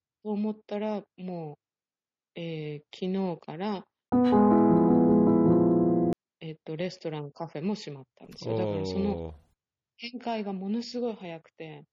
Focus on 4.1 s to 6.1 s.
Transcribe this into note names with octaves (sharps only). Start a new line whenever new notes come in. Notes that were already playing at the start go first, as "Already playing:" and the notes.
B3
G#3
E4
F3
B3
G#3
E4
F3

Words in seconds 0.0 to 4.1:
と思ったら、もう、えー、昨日から、